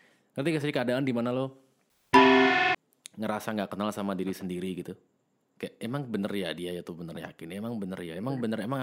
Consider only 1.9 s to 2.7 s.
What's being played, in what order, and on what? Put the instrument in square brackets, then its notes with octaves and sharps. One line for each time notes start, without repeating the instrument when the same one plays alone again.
[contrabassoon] C3 [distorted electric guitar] F4 F#4 [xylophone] A5 B5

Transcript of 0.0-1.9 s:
ngerti gak sih keadaan di mana lo